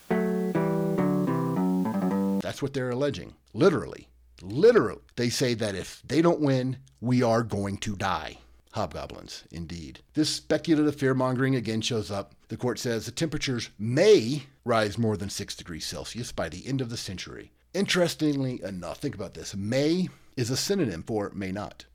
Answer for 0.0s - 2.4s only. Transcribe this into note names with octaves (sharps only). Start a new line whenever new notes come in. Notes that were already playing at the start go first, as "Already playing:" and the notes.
F#3 A3
E3 G3
D3 F#3
C3 E3
F#2
A2
G2
F#2
G2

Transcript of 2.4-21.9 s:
That's what they're alleging. Literally. Literally. They say that if they don't win, we are going to die. Hobgoblins, indeed. This speculative fear mongering again shows up. The court says the temperatures may rise more than 6 degrees Celsius by the end of the century. Interestingly enough, think about this may is a synonym for may not.